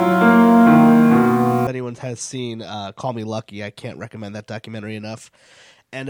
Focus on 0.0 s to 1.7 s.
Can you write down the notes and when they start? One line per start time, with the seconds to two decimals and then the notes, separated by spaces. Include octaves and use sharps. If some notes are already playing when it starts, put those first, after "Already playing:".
Already playing: F#3 E4 F4
0.21 A#3
0.66 D#3
1.11 B2